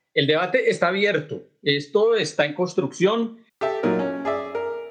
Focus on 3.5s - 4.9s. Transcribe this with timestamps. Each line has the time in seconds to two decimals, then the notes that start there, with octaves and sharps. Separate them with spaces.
3.61 G4 A4 E5
3.83 A#2 F#3 D#4 A#4
3.99 C#4
4.25 G#4 D5 E5
4.55 A#4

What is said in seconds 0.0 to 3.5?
el debate está abierto, esto está en construcción.